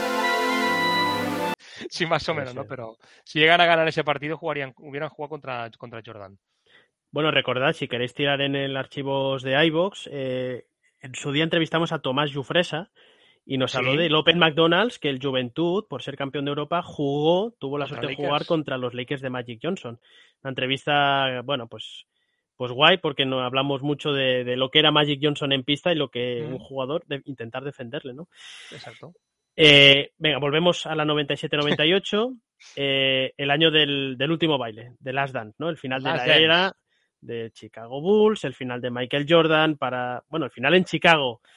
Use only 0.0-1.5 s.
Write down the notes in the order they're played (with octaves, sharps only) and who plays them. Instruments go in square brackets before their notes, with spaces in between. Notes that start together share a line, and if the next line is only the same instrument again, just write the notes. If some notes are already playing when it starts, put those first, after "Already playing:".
Already playing: [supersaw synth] A3 C4 F4 B4 F5
[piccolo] A5
B5
C6
[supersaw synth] G#2 F3 B3 D4 [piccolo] B5
[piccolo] A5